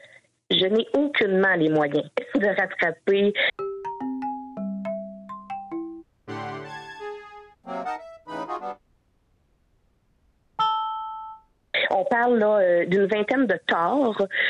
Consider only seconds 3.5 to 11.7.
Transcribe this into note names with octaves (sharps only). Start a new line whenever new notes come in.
G4
A#5
C4
G#5
G3
E5
C6
G5
E4
A2 D3 G4 F#5 C6
A5 G#6
G#4
C3 F#3 A#3 C4
D#4 A#4 D#5 F#5 A5
E5
A2 C#3 E3 D#4 B4 B5
D#4 F4 F#4 G#4
F#3 G3 B3 D4
A5 E6 G7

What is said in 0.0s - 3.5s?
Je n'ai aucunement les moyens de rattraper.